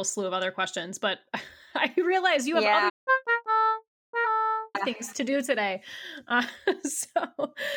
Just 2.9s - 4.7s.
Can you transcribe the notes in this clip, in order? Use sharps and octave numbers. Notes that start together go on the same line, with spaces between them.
C5
A#4
A4
A#4
A4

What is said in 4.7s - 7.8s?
other things to do today. Uh, so,